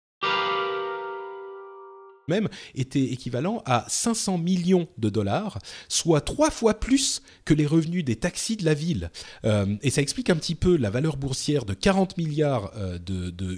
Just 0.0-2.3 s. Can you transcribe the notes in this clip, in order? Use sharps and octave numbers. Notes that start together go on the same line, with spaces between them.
G4 A#4 B4 F5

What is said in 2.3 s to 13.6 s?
même, était équivalent à 500 millions de dollars, soit trois fois plus que les revenus des taxis de la ville. Euh, et ça explique un petit peu la valeur boursière de 40 milliards euh, de,